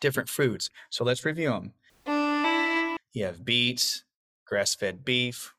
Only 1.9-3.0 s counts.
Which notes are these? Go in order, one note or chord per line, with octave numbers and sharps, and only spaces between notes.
D4
E4